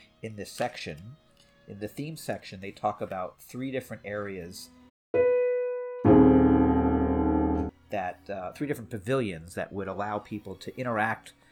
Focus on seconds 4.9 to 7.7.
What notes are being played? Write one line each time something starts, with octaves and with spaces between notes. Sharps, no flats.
B4
D#1 D#2 C4 G#4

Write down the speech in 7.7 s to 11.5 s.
that, uh, three different pavilions that would allow people to interact